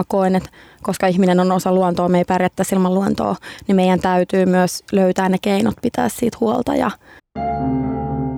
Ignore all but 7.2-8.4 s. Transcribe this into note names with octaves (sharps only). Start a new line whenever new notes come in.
D2 F5
C3
D2
C3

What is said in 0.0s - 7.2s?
mä koen, että koska ihminen on osa luontoa, me ei pärjättäisi ilman luontoa, niin meidän täytyy myös löytää ne keinot pitää siitä huolta ja,